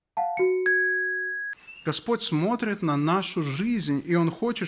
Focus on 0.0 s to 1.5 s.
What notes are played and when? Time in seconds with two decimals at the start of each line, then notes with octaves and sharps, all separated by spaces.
0.17 F5 F#5 A5
0.37 F#4 C#7
0.66 G#6